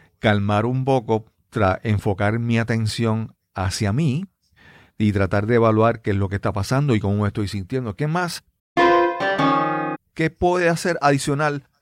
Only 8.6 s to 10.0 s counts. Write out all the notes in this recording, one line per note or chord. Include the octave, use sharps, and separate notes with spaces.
F4 B4 C5
G3 D5
D#3 F3 C#4